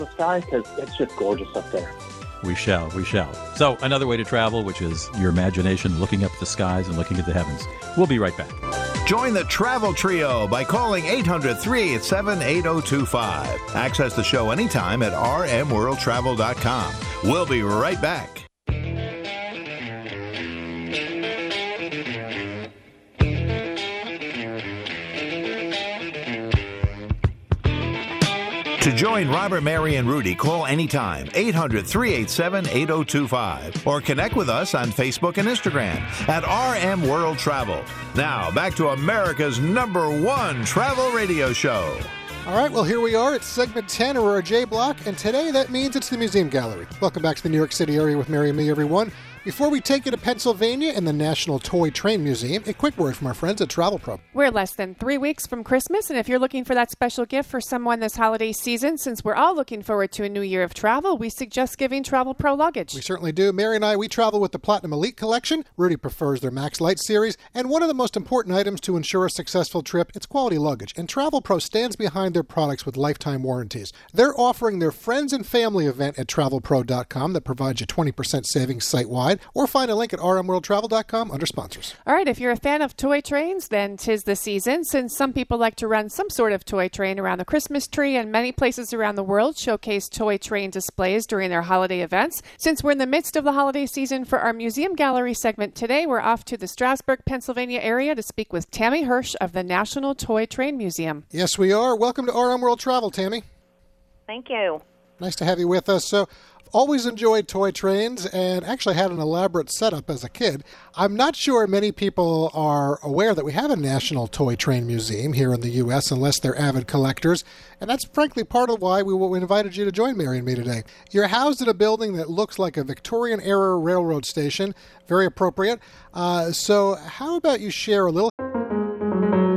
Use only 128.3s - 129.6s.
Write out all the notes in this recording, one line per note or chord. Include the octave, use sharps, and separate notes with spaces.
C4
A#3
G#3
G#3
F#3
G#3
F#3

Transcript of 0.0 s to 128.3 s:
the sky because it's just gorgeous up there. We shall, we shall. So, another way to travel, which is your imagination looking up at the skies and looking at the heavens. We'll be right back. Join the Travel Trio by calling 800 387 8025. Access the show anytime at rmworldtravel.com. We'll be right back. To join Robert, Mary, and Rudy, call anytime 800 387 8025 or connect with us on Facebook and Instagram at RM World Travel. Now, back to America's number one travel radio show. All right, well, here we are at segment 10 of our J block, and today that means it's the Museum Gallery. Welcome back to the New York City area with Mary and me, everyone. Before we take you to Pennsylvania and the National Toy Train Museum, a quick word from our friends at Travel Pro. We're less than three weeks from Christmas, and if you're looking for that special gift for someone this holiday season, since we're all looking forward to a new year of travel, we suggest giving Travel Pro luggage. We certainly do. Mary and I, we travel with the Platinum Elite Collection. Rudy prefers their Maxlite series. And one of the most important items to ensure a successful trip, it's quality luggage. And Travel Pro stands behind their products with lifetime warranties. They're offering their Friends and Family event at travelpro.com that provides you 20% savings site wide, or find a link at rmworldtravel.com under sponsors. All right, if you're a fan of toy trains, then tis the season, since some people like to run some sort of toy train around the Christmas tree, and many places around the world showcase toy train displays during their holiday events. Since we're in the midst of the holiday season for our museum gallery segment today, we're off to the Strasburg, Pennsylvania area to speak with Tammy Hirsch of the National Toy Train Museum. Yes, we are. Welcome to RM World Travel, Tammy. Thank you. Nice to have you with us. So, I've always enjoyed toy trains and actually had an elaborate setup as a kid. I'm not sure many people are aware that we have a National Toy Train Museum here in the U.S., unless they're avid collectors. And that's frankly part of why we we invited you to join Mary and me today. You're housed in a building that looks like a Victorian era railroad station, very appropriate. Uh, so, how about you share a little